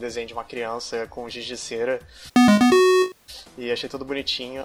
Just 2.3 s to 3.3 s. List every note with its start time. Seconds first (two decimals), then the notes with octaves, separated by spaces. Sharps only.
2.36 B3
2.48 G#3
2.60 B3
2.72 F#4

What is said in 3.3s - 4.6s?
E achei tudo bonitinho.